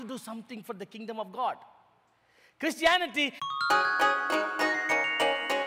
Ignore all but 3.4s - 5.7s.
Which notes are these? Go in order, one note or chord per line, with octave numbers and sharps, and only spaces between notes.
C#6
D#6
F6
F#3 C#4 G#4 F#6
G#6
F#3 C#4 G#4
G#3 D#4 F#4
G#3 D#4 F#4 A#6
C7
D#3 A#3 C#4 C#7
F7
D#3 A#3 C#4 F#7
G#3 C#4 F#4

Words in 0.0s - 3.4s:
to do something for the kingdom of God. Christianity